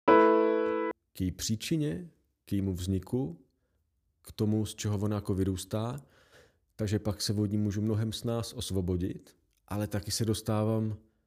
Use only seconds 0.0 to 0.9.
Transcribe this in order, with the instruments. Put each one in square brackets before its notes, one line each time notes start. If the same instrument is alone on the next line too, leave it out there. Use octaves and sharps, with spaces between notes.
[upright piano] A3 E4 B4